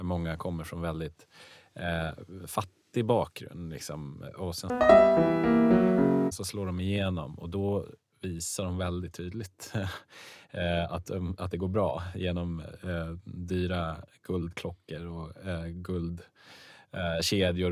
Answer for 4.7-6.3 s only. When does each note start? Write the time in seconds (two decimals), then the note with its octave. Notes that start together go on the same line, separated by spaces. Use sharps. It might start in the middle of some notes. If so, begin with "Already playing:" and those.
Already playing: B3
4.81 D#5
4.89 G3 E5
5.17 E3
5.44 A#3
5.70 F#3
5.98 C#3